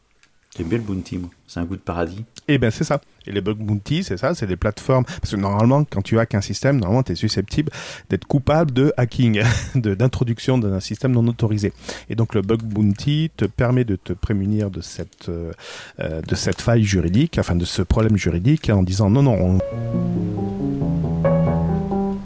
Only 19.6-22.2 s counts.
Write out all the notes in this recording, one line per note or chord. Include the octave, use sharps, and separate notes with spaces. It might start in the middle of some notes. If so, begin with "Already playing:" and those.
Already playing: C#5
A#2
F3
G#2
G3
C#3
E2
E2
E2 C#5
E2
G3
G3